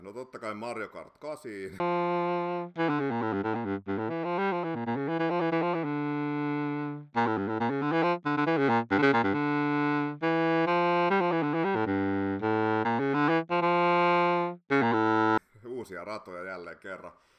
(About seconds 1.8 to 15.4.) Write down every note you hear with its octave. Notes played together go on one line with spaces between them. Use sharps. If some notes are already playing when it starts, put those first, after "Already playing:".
Already playing: F3
E3
D3
C#3
A#2
A2
G2
A2
A#2
G2
G2
A2
E3
F3
G3
F3
E3
A#2
A#2
C#3
E3
E3
F3
E3
E3
F3
E3
D3
A#2
A2
G2
A2
A#2
C#3
D3
E3
F3
D3
D3
E3
C#3
A#2
G2
D3
C#3
A#2
G2
D3
E3
F3
G3
F3
E3
D3
E3
G3
A2
G2
A2
A#2
C#3
D3
E3
F3
F3
C#3
A#2
A2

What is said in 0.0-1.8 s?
No totta kai Mario Kart 8,